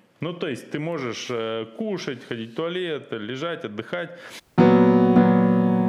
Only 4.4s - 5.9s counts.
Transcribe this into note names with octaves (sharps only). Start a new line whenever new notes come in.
A#2 F#3 B3
A#2 F#3 B3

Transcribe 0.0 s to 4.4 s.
Ну, то есть ты можешь э, кушать, ходить в туалет, лежать, отдыхать.